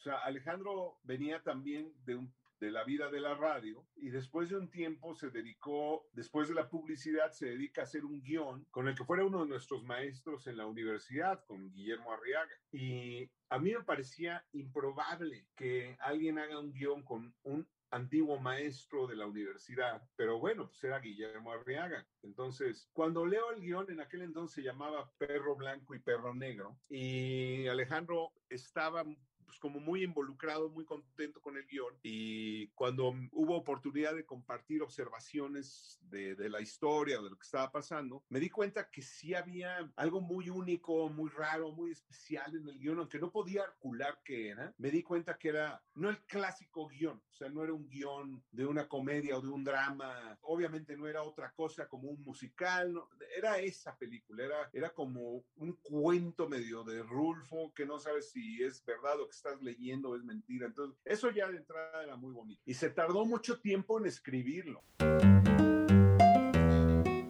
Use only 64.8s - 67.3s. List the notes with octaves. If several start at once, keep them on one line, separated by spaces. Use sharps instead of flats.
D#2
G2
D2
D#4
G2
F5
C4
E2
F#4